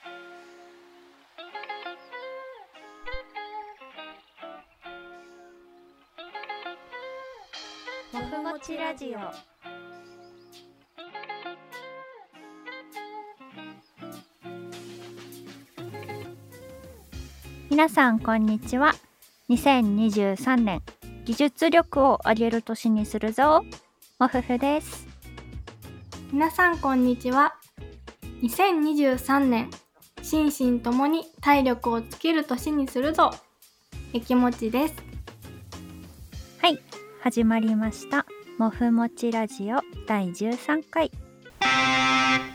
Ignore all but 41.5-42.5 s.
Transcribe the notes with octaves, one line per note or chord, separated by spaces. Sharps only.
C4 G4